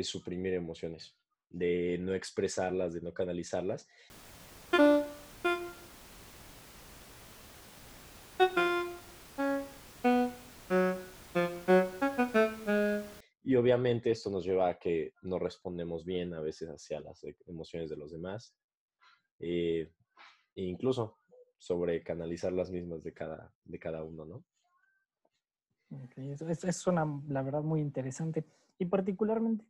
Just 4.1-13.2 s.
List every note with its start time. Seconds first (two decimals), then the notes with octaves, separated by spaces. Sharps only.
4.73 F4
4.78 D4
5.44 F4
8.40 F#4
8.57 F4
9.38 C#4
10.04 B3
10.70 F#3
11.35 F3
11.69 F#3
12.02 C#4
12.18 B3
12.34 A3
12.67 G#3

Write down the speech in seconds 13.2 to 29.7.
y obviamente esto nos lleva a que no respondemos bien a veces hacia las e, emociones de los demás eh, e incluso sobre canalizar las mismas de cada, de cada uno, ¿no? Okay, eso, eso es una, la verdad, muy interesante. Y particularmente,